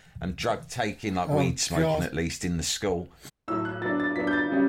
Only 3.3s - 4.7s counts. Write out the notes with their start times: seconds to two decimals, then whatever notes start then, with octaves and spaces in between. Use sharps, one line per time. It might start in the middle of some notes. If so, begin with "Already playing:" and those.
3.48 A2 F#3 A3 E6
3.65 F#6
3.82 F#3 B3 D4 A6
4.00 A6
4.16 F#3 B3 D4 B6
4.27 G6
4.33 A6
4.50 C#3 G3 C#4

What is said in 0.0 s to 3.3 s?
and drug taking, like Oh, weed smoking God. at least in the school.